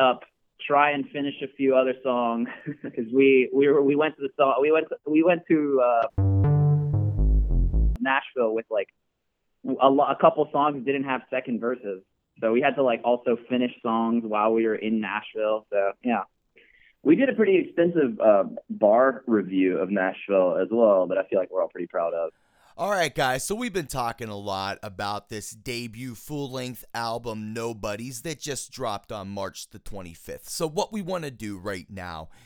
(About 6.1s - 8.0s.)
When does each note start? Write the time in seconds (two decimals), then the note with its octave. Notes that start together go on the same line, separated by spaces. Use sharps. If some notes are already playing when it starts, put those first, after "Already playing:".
6.18 G2
6.44 D3
6.93 G#2
7.18 G#1
7.50 F1
7.73 A1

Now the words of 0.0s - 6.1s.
up, try and finish a few other songs because we we were we went to the song we went we went to uh,